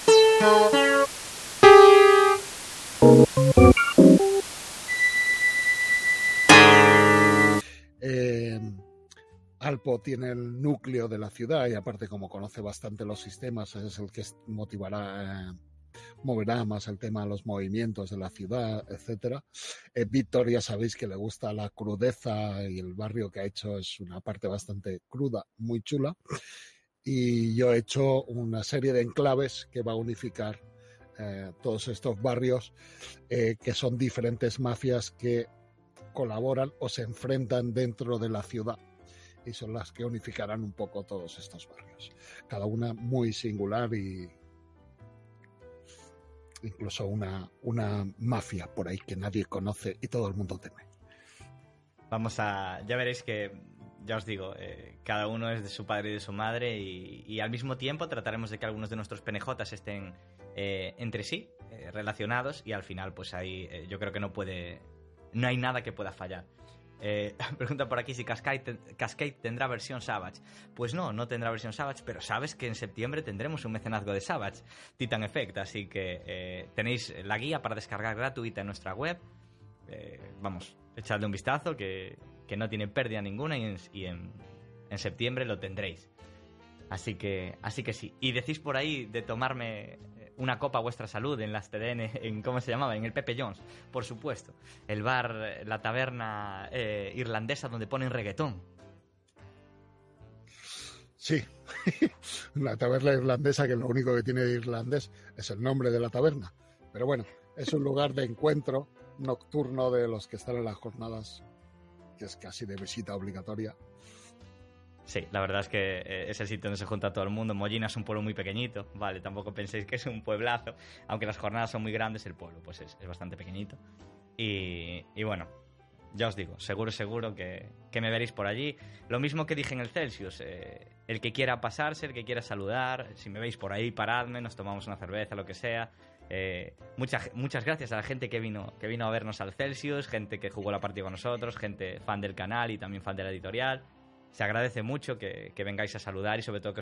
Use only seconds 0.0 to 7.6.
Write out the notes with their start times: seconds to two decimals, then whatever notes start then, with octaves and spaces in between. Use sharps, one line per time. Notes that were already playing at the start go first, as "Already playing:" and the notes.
0.08 A4
0.40 G#3
0.73 C#4
1.63 G4 G#4
3.02 C3 A#3 B3 D#4 G#4 A#4
3.37 C#3 C5
3.57 E2 G2 B3 C4 F#4 D6
3.77 C#6 D6 F6
3.98 F3 G3 C4 C#4 D#4
4.19 G4
4.88 B6
6.49 G#2 D3 G#5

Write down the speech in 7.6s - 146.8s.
Eh, Alpo tiene el núcleo de la ciudad y aparte como conoce bastante los sistemas es el que motivará, eh, moverá más el tema de los movimientos de la ciudad, etcétera. Eh, Víctor ya sabéis que le gusta la crudeza y el barrio que ha hecho es una parte bastante cruda, muy chula. Y yo he hecho una serie de enclaves que va a unificar eh, todos estos barrios que son diferentes mafias que colaboran o se enfrentan dentro de la ciudad y son las que unificarán un poco todos estos barrios. Cada una muy singular y incluso una, una mafia por ahí que nadie conoce y todo el mundo teme. Vamos a. Ya veréis que, ya os digo, eh, cada uno es de su padre y de su madre y, al mismo tiempo trataremos de que algunos de nuestros penejotas estén eh, entre sí, eh, relacionados y al final, pues ahí yo creo que no puede. No hay nada que pueda fallar. Eh, pregunta por aquí si Cascade, tendrá versión Savage. Pues no, no tendrá versión Savage, pero sabes que en septiembre tendremos un mecenazgo de Savage, Titan Effect, así que eh, tenéis la guía para descargar gratuita en nuestra web. Eh, vamos, echadle un vistazo que, no tiene pérdida ninguna y, en, en septiembre lo tendréis. Así que, así que sí. Y decís por ahí de tomarme una copa a vuestra salud en las TDN, en cómo se llamaba, en el Pepe Jones, por supuesto. El bar, la taberna eh, irlandesa donde ponen reggaetón. Sí, la taberna irlandesa que lo único que tiene de irlandés es el nombre de la taberna. Pero bueno, es un lugar de encuentro nocturno de los que están en las jornadas, que es casi de visita obligatoria. Sí, la verdad es que eh, es el sitio donde se junta todo el mundo. Mollina es un pueblo muy pequeñito, vale, tampoco penséis que es un pueblazo, aunque las jornadas son muy grandes, el pueblo pues es, bastante pequeñito. Y, bueno, ya os digo, seguro, seguro que, me veréis por allí. Lo mismo que dije en el Celsius, eh, el que quiera pasarse, el que quiera saludar, si me veis por ahí, paradme, nos tomamos una cerveza, lo que sea. Eh, muchas, muchas gracias a la gente que vino, que vino a vernos al Celsius, gente que jugó la partida con nosotros, gente fan del canal y también fan de la editorial se agradece mucho que, vengáis a saludar y sobre todo que